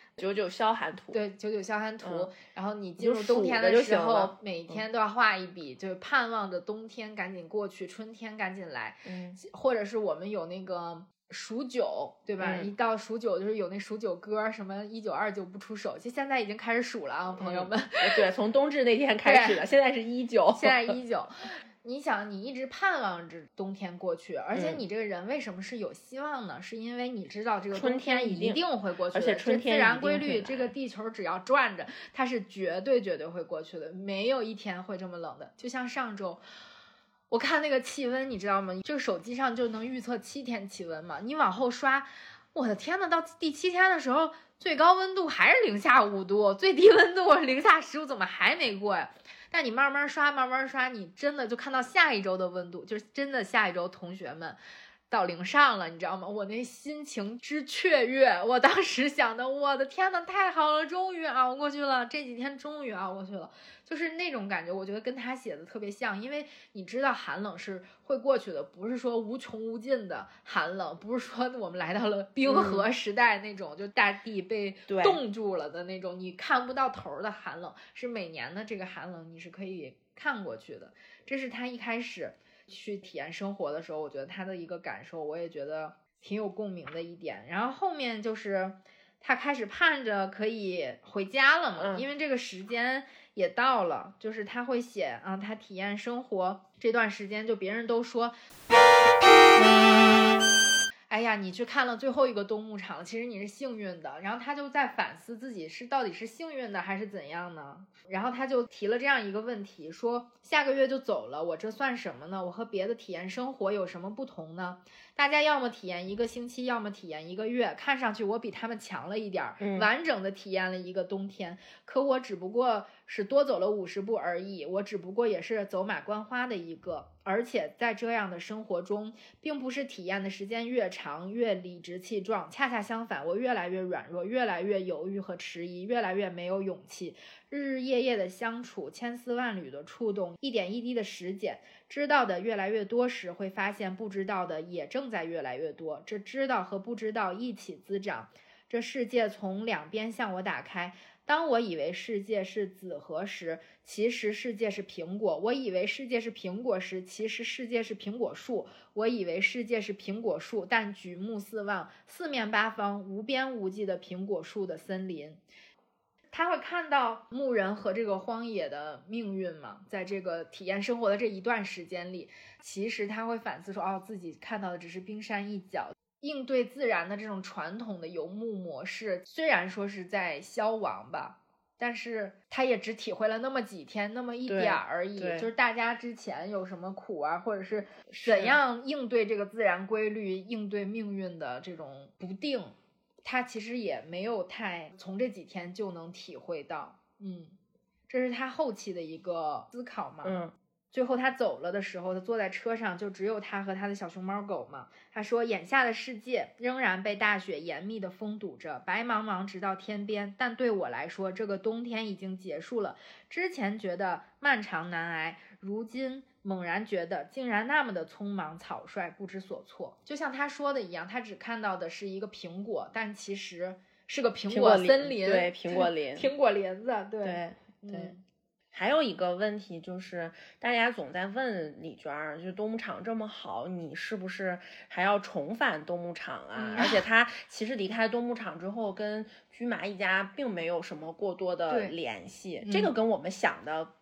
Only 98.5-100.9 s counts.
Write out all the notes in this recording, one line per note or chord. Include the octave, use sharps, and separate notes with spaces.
A#4 B4 D5 F5 G5
E4 F#4 G#4 A#4 G5 D6
A3 G4 A4 E5 F#5
G6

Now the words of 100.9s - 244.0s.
哎呀，你去看了最后一个冬牧场，其实你是幸运的。然后他就在反思自己是到底是幸运的还是怎样呢？然后他就提了这样一个问题，说下个月就走了，我这算什么呢？我和别的体验生活有什么不同呢？大家要么体验一个星期，要么体验一个月，看上去我比他们强了一点儿，完整的体验了一个冬天。可我只不过是多走了五十步而已，我只不过也是走马观花的一个。而且在这样的生活中，并不是体验的时间越长越理直气壮，恰恰相反，我越来越软弱，越来越犹豫和迟疑，越来越没有勇气。日日夜夜的相处，千丝万缕的触动，一点一滴的实践，知道的越来越多时，会发现不知道的也正在越来越多。这知道和不知道一起滋长，这世界从两边向我打开。当我以为世界是紫核时，其实世界是苹果；我以为世界是苹果时，其实世界是苹果树；我以为世界是苹果树，但举目四望，四面八方无边无际的苹果树的森林。他会看到牧人和这个荒野的命运吗？在这个体验生活的这一段时间里，其实他会反思说：“哦，自己看到的只是冰山一角。”应对自然的这种传统的游牧模式，虽然说是在消亡吧，但是他也只体会了那么几天，那么一点而已。就是大家之前有什么苦啊，或者是怎样应对这个自然规律、应对命运的这种不定，他其实也没有太从这几天就能体会到。嗯，这是他后期的一个思考嘛。嗯。最后他走了的时候，他坐在车上，就只有他和他的小熊猫狗嘛。他说：“眼下的世界仍然被大雪严密的封堵着，白茫茫直到天边。但对我来说，这个冬天已经结束了。之前觉得漫长难挨，如今猛然觉得竟然那么的匆忙草率，不知所措。就像他说的一样，他只看到的是一个苹果，但其实是个苹果森林，对，苹果 林，苹果林子，对，对。”还有一个问题就是，大家总在问李娟儿，就冬牧场这么好，你是不是还要重返冬牧场啊？而且他其实离开冬牧场之后，跟居麻一家并没有什么过多的联系，这个跟我们想的。